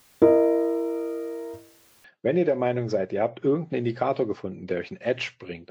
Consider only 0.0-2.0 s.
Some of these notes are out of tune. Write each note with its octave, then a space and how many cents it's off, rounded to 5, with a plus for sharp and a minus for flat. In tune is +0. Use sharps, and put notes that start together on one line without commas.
E4 +20 A#4 -5 D#5 -20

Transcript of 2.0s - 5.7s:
Wenn ihr der Meinung seid, ihr habt irgendeinen Indikator gefunden, der euch einen Edge bringt,